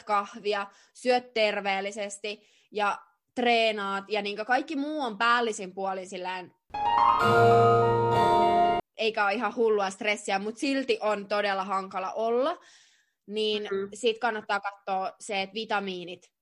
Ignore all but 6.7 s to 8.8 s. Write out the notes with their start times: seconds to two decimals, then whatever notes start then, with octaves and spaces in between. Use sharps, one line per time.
6.74 G#5
6.85 A#5
6.98 C6
7.09 D#6
7.20 A#2 F3 G#3 F4 A#4 F6
7.51 D#6
7.81 A#5
8.11 F2 C3 G#3 F4 A#5
8.42 F5
8.64 F5